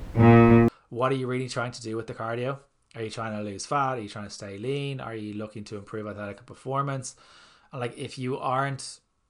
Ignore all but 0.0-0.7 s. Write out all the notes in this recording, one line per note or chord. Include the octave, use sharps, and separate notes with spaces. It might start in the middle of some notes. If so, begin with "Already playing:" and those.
A#2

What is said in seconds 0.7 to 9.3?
what are you really trying to do with the cardio? Are you trying to lose fat? Are you trying to stay lean? Are you looking to improve athletic performance? And like, if you aren't